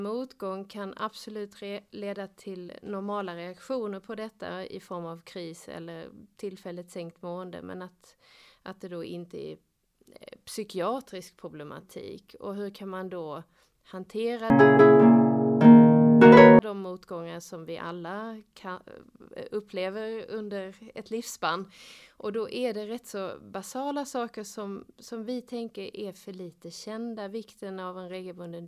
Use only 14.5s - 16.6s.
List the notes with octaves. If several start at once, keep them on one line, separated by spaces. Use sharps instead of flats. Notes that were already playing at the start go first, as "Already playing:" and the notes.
Already playing: A#2 C#3 A#3 C#4
E4 G#4
E4 G#4
A#2 A#3
D#3 A#3
D#3 A#3 F#4 A#4
A#4 B4 C#5